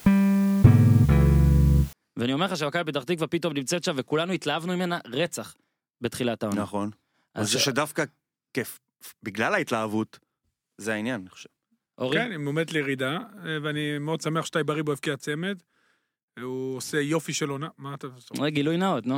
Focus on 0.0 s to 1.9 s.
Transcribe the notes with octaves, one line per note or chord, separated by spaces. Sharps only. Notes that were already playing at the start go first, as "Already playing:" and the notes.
G3
G#2 B2 D3 A#3
C#2 E3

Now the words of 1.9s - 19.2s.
ואני אומר לך שמכבי פתח תקווה פתאום נמצאת שם וכולנו התלהבנו ממנה רצח בתחילת העונה. נכון. אני אז חושב שדווקא כיף, בגלל ההתלהבות, זה העניין, אני חושב. אורי, כן, היא מועמדת לירידה, אה, ואני מאוד שמח שטי בריבו הבקיע צמד. הוא עושה יופי של עונה. מה אתה... אה, גילוי נאות, נו.